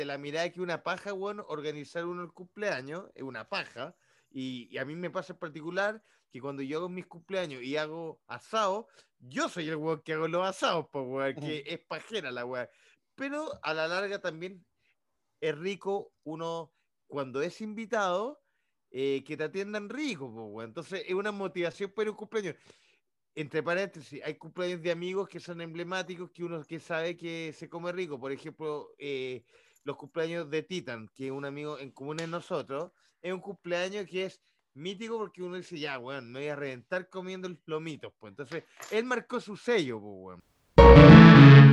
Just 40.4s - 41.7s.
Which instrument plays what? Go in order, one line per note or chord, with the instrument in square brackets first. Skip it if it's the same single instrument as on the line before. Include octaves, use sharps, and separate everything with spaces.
[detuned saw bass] B1 [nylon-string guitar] A#4 C#5
[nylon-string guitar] D3 [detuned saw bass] E3
[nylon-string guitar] A3
[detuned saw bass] C#3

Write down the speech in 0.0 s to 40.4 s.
la mirada que una paja, bueno, organizar uno el cumpleaños, es una paja. Y, y a mí me pasa en particular que cuando yo hago mis cumpleaños y hago asado, yo soy el weón que hago los asados, pues weón, que es pajera la weón. Pero a la larga también es rico uno cuando es invitado eh, que te atiendan rico, pues weón. Entonces es una motivación para un cumpleaños. Entre paréntesis, hay cumpleaños de amigos que son emblemáticos que uno que sabe que se come rico. Por ejemplo, eh, los cumpleaños de Titan, que es un amigo en común en nosotros, es un cumpleaños que es mítico porque uno dice, ya, weón, me voy a reventar comiendo los lomitos, pues. Entonces, él marcó su sello, pues, weón.